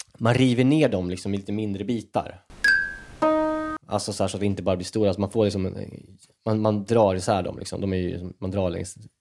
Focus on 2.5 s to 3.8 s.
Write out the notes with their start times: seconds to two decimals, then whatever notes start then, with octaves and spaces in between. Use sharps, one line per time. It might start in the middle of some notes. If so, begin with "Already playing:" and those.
2.64 G6 G#6
3.22 D#4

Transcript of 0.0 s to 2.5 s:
man river ner dem liksom i lite mindre bitar.